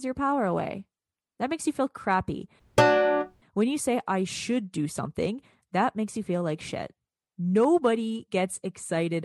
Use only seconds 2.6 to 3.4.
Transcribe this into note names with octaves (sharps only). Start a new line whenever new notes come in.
F#3 D4